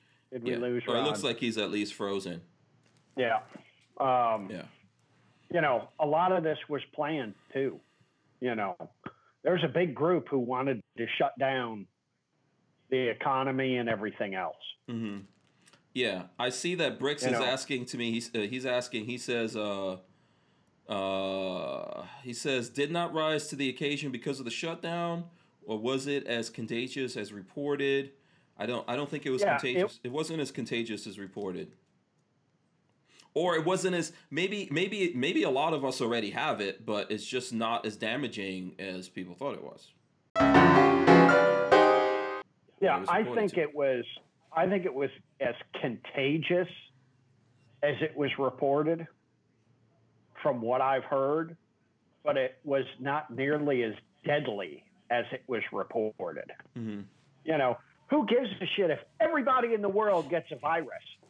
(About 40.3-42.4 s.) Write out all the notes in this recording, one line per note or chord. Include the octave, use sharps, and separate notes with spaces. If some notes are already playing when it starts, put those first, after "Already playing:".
C#2 E5
F#2 D3 F3 F#5
C#4 F4 G4
C#3 E3 F3 G#3 F4 F#4
B4 D5 F6
D#4 G4 G#4 C5 F#5